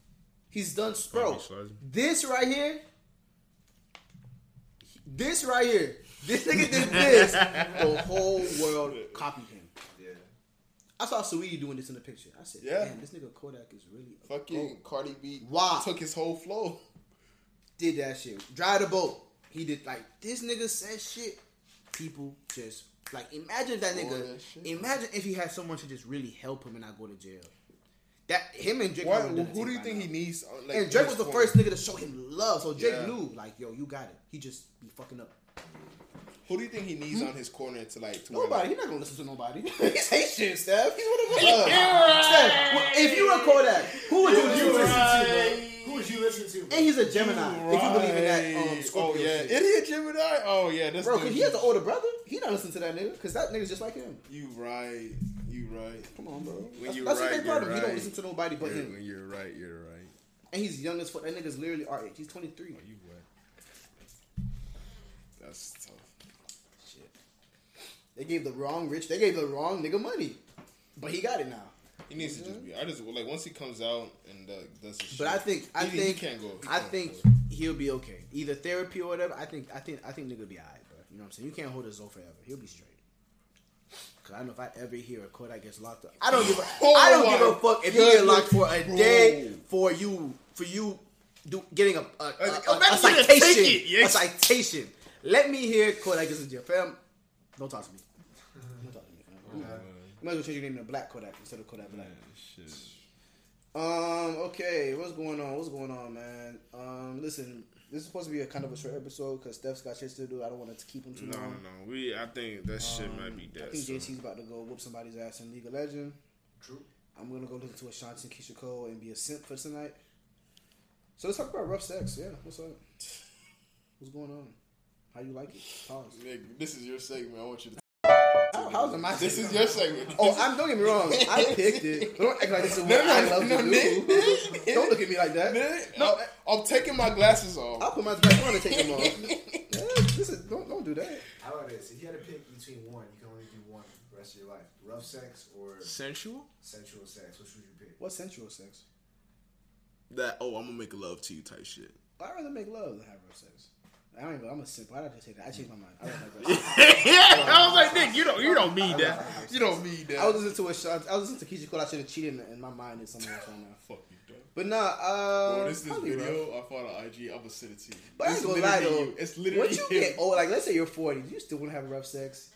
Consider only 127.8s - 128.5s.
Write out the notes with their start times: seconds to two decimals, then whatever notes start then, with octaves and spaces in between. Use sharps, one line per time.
128.04 E5
128.09 D5 F#5
128.35 D5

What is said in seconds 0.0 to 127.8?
He's done, bro. Bobby This right here, this right here, this nigga did this. the whole world copied him. Yeah. I saw Saweetie doing this in the picture. I said, Yeah. "Damn, this nigga Kodak is really a Fucking goat." Cardi B Wow. took his whole flow. did that shit. Drive the boat. He did like this nigga said shit. People just like imagine if that nigga. that imagine if he had someone to just really help him and not go to jail. That him and Drake. Why, would've done a who do you think by he needs? uh, Like, And in Drake was the corner? first nigga to show him love, so Drake Yeah. knew like, yo, you got it. He just be fucking up. Who do you think he needs on his corner to like? To Nobody. like- He's not gonna listen to nobody. He's Haitian, Steph. He's one of us. Steph, if you were Kodak, who would you listen You to? listen to, bro? Who would you listen to? Bro? And he's a Gemini. If you believe in that um, Scorpio oh yeah, shit. idiot Gemini. Oh yeah, that's Bro, the- cause he has an older brother. He not listening to that nigga, cause that nigga's just like him. You right. You right. Come on, bro. When That's, you're that's right, the thing about you're him. He don't listen to nobody but You're- him. when you're right, you're right. And he's young as fuck. That nigga's literally our age. He's 23. Oh, You what? That's tough. Shit. They gave the wrong rich. They gave the wrong nigga money, but he got it now. He needs to just be. I just like once he comes out and uh, does his But shit, I think I he, think he can't go. he I can't think go. he'll be okay. Either therapy or whatever. I think I think I think nigga be alright, bro. You know what I'm saying? You can't hold his own forever. He'll be straight. Cause I don't know if I ever hear a Kodak gets locked up, I don't give a Oh I don't give a fuck if you get locked for a bro. day for you for you do, getting a a, a, a, a imagine a citation yes. a citation. Let me hear Kodak gets in jail, fam. Don't talk to me. Don't talk to me, fam. You might as well change your name to Black Kodak instead of Kodak Black. Shit. Um. Okay. What's going on? What's going on, man? Um. Listen, this is supposed to be a kind of a short episode because Steph's got shit to do. I don't want to keep him too No, long. no, no. we. I think that shit might be dead. I dead. think so. JC's about to go whoop somebody's ass in League of Legends. True. I'm gonna go listen to Ashanti and Keyshia Cole and be a simp for tonight. So let's talk about rough sex. Yeah. What's up? What's going on? How you like it? Pause. Nigga, this is your segment. I want you to.